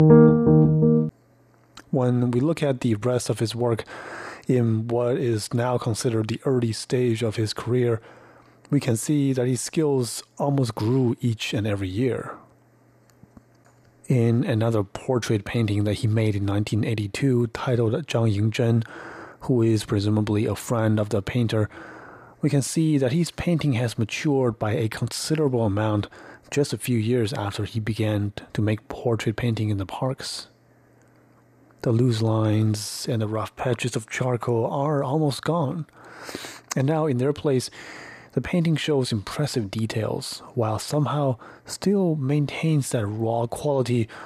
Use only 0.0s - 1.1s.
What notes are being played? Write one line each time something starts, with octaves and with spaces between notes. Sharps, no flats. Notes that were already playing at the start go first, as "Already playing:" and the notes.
Already playing: D#3
A#3
A#3
D#3
D#3
A#3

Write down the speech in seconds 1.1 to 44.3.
When we look at the rest of his work in what is now considered the early stage of his career, we can see that his skills almost grew each and every year in another portrait painting that he made in 1982 titled Zhang Yingzhen, who is presumably a friend of the painter, we can see that his painting has matured by a considerable amount just a few years after he began to make portrait painting in the parks. The loose lines and the rough patches of charcoal are almost gone, and now in their place, the painting shows impressive details while somehow still maintains that raw quality